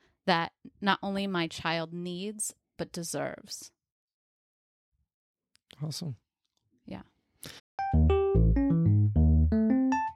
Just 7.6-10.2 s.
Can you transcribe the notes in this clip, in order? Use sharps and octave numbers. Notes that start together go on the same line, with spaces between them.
G5
D#2
G4
A1
C#4
E3
G#2
D#2
A3
C4
A5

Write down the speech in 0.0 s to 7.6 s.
that not only my child needs but deserves. awesome Yeah.